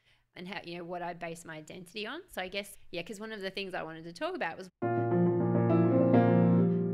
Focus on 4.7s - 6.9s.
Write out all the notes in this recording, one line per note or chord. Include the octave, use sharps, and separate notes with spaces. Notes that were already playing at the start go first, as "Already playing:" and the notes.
A#2 F4
A#2
F3
F3
A#2
A#2
F3 E4
F3
C4
A#2
A#2 A#3
F3
F3
G3